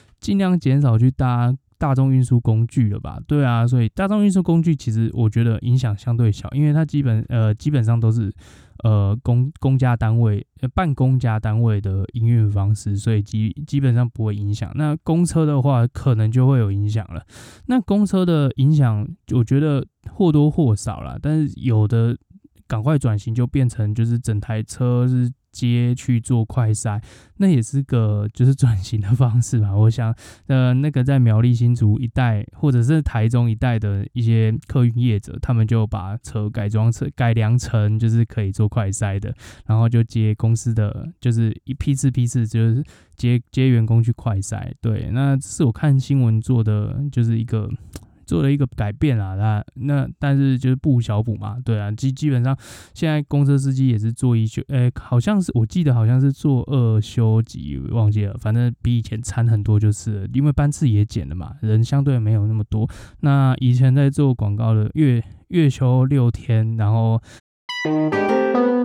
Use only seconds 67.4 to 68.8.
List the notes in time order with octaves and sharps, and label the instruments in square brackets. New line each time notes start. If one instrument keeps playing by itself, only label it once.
[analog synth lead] B5
D#3
[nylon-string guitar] G#3 B3 D4 [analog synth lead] G4
[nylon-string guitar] A3 C4 A#4
[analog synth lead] B3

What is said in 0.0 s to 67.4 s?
尽量减少去搭。大众运输工具了吧？对啊，所以大众运输工具其实我觉得影响相对小，因为它基本呃基本上都是呃公公家单位呃半公家单位的营运方式，所以基基本上不会影响。那公车的话，可能就会有影响了。那公车的影响，我觉得或多或少啦，但是有的赶快转型，就变成就是整台车是。接去做快筛，那也是个就是转型的方式吧。我想，呃，那个在苗栗新竹一带，或者是台中一带的一些客运业者，他们就把车改装成改良成就是可以做快筛的，然后就接公司的，就是一批次批次，就是接接员工去快筛。对，那是我看新闻做的，就是一个。做了一个改变啊，那那但是就是不无小补嘛，对啊，基基本上现在公车司机也是做一休，诶，好像是我记得好像是做二休几，忘记了，反正比以前惨很多就是，因为班次也减了嘛，人相对没有那么多。那以前在做广告的月。月休六天，然后